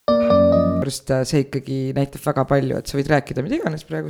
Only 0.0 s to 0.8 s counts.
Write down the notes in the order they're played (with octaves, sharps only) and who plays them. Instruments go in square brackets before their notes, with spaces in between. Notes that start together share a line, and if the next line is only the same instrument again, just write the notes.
[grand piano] A#3 [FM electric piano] D5
[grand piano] F#2 [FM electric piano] D5
[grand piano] F3 [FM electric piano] D#5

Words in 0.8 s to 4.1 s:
arust äh, see ikkagi näitab väga palju, et sa võid rääkida mida iganes praegu